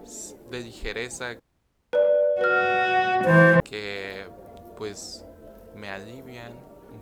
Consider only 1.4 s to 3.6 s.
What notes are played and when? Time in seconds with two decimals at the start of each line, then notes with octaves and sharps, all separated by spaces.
1.93 B4 D5
2.41 F#4 B4 F6
3.25 E3 C5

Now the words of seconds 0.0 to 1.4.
de ligereza